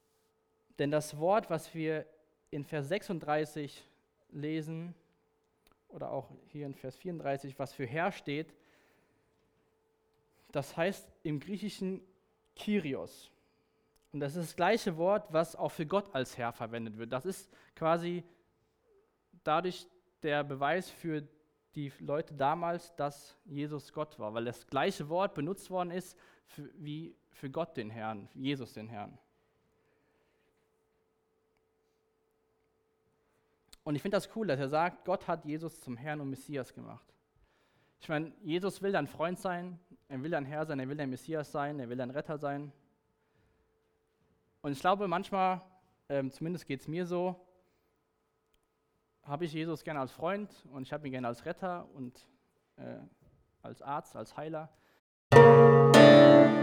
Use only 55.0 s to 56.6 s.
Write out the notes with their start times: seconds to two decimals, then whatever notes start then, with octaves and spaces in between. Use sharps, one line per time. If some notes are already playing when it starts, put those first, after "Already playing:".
55.32 C#3 A#3
55.94 A2 D3 D4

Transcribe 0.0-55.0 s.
Denn das Wort, was wir in Vers 36 lesen, oder auch hier in Vers 34, was für Herr steht, das heißt im Griechischen Kyrios. Und das ist das gleiche Wort, was auch für Gott als Herr verwendet wird. Das ist quasi dadurch der Beweis für die Leute damals, dass Jesus Gott war, weil das gleiche Wort benutzt worden ist für, wie für Gott den Herrn, Jesus den Herrn. Und ich finde das cool, dass er sagt, Gott hat Jesus zum Herrn und Messias gemacht. Ich meine, Jesus will dein Freund sein, er will dein Herr sein, er will dein Messias sein, er will dein Retter sein. Und ich glaube, manchmal, ähm, zumindest geht es mir so, habe ich Jesus gerne als Freund und ich habe ihn gerne als Retter und äh, als Arzt, als Heiler.